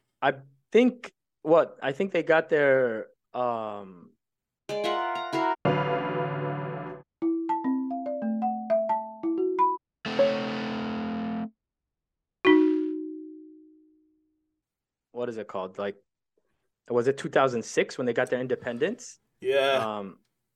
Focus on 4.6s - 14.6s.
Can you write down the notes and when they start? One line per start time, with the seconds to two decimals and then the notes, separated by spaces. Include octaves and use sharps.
4.69 G#3 D5
4.84 F4 A#4 E5 F#5
5.15 A#5
5.33 E4 F#4 A#4 F5
5.65 A1 D3 F#3 B4 F5
7.22 E4
7.49 A5
7.64 C4
7.91 F5
8.06 D5
8.22 A3
8.42 F#5
8.70 E5
8.89 A5
9.23 E4
9.38 F#4
9.59 B5
10.06 A3 C4
10.19 C#5
12.45 D#4 F#4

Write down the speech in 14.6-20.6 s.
what is it called? Like, was it 2006 when they got their independence? Yeah. Um,